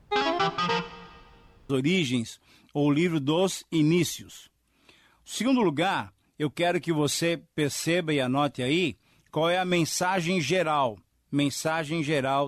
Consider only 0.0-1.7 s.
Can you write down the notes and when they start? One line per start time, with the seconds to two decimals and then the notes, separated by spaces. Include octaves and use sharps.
0.12 G#4
0.16 C4
0.21 C#4
0.26 E4
0.33 F4
0.40 E3 G4
0.58 F3
0.68 F3 A#4